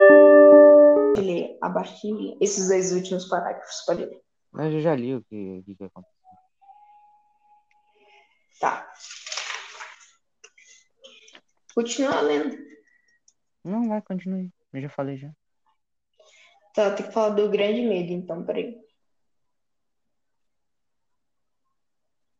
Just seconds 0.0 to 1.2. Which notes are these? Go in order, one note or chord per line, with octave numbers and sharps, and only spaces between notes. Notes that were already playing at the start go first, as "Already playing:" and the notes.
Already playing: G4 D5
D4
D4
G#4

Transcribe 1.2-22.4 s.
pode ler a. Esses dois últimos parágrafos, pode ler. Mas eu já li o que, o que aconteceu. Tá. Continua lendo. Não, vai, continue. Eu já falei já. Tá, tem que falar do grande medo, então, peraí.